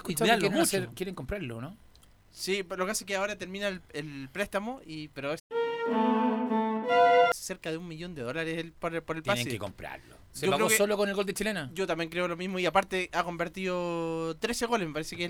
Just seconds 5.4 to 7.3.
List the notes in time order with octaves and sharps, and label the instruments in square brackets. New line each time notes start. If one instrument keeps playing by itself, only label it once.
[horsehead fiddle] A#4
A3 B3
A3
B4 F5